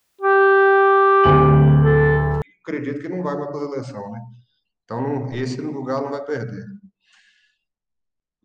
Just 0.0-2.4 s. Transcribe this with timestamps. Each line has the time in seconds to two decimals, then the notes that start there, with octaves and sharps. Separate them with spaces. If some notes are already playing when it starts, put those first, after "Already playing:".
0.21 G4
1.24 D1 D2 F#7
1.84 A4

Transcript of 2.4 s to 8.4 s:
acredito que não vai mais para a seleção, né? Então, não, esse lugar não vai perder.